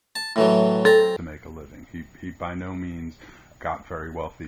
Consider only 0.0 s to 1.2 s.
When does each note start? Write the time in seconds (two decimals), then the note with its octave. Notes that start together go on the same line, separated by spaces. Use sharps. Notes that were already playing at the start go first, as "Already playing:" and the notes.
0.16 A5
0.36 A2 E3 F#3
0.85 C4 A4 A#5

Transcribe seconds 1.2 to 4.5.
to make a living. He he by no means got very wealthy